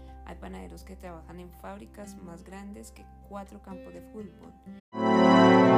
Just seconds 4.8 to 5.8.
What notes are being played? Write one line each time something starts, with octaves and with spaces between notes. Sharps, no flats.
A2 F#3 A3 C4 B5
B2 A3 C4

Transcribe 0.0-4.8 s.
Hay panaderos que trabajan en fábricas más grandes que cuatro campos de fútbol